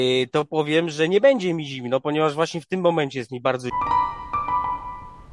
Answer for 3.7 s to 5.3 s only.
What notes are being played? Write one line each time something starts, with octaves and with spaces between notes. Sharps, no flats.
B5
D6
A#5
B5
D6
B5
B5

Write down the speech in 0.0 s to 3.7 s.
to powiem, że nie będzie mi zimno, ponieważ właśnie w tym momencie jest mi bardzo